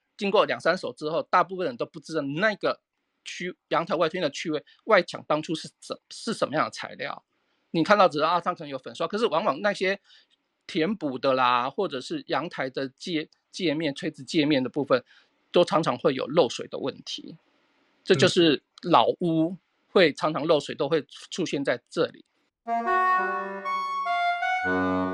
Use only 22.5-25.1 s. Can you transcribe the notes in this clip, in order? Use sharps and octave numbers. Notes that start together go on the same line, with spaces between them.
A#3
F#4
G3
C#6
F5
F#5
F#2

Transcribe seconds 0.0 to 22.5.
经过两三手之后，大部分人都不知道那个。区阳台外推的区位外墙当初是怎是什么样的材料？你看到只是啊，上层有粉刷，可是往往那些填补的啦，或者是阳台的界界面、垂直界面的部分，都常常会有漏水的问题。这就是老屋会常常漏水，都会出现在这里。